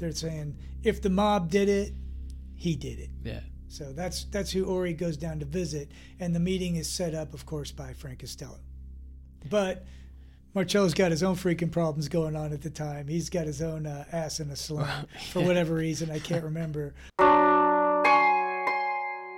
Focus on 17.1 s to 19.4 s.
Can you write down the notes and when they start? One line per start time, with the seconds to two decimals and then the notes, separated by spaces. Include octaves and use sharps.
17.19 F#3 D4
18.04 G#5 C6 C#6
18.67 C6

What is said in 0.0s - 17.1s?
They're saying if the mob did it, he did it. Yeah. So that's that's who Ori goes down to visit, and the meeting is set up, of course, by Frank Costello. But Marcello's got his own freaking problems going on at the time. He's got his own uh, ass in a sling for whatever reason I can't remember.